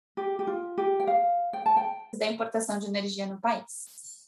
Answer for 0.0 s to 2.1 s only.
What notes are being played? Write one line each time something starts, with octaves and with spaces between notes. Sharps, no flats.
G4
G4
F4
G4
G5
F5
G5
A5
G5